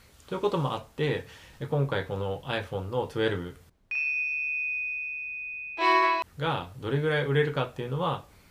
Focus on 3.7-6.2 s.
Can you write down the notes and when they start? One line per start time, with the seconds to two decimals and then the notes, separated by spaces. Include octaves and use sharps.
3.91 D#7 E7
5.78 E4 F#4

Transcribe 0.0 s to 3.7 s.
ということもあって 今回この iPhone の12